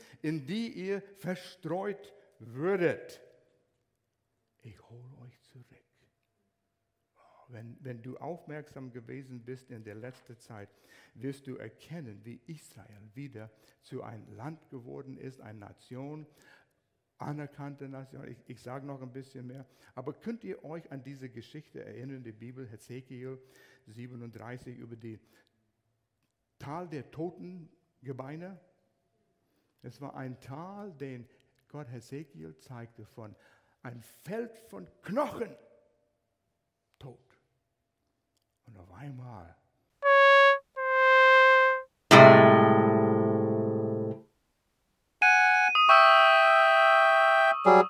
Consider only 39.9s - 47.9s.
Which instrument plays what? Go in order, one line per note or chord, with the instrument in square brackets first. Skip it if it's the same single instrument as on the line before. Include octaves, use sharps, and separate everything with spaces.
[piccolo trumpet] C#5
C5
[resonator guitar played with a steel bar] A2 C3 G3 G#3
[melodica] F#5 G#5 [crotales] D#7
[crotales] D#6
[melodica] E5 G5 [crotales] C#6 E6
[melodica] F#3 G3 G#4